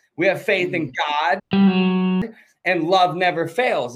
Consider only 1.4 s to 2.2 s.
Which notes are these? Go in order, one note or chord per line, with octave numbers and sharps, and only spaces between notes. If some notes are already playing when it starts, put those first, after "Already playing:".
G3
F#3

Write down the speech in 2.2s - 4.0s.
God and love never fails.